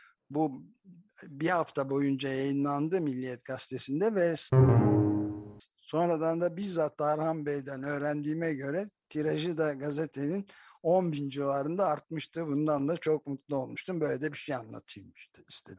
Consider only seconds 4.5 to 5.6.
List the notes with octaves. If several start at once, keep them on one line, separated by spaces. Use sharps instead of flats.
C3
F#2
A#2
G#2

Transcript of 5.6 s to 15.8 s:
sonradan da bizzat Tarhan Bey'den öğrendiğime göre tirajı da gazetenin 10 bin civarında artmıştı. Bundan da çok mutlu olmuştum. Böyle de bir şey anlatayım işte istedim.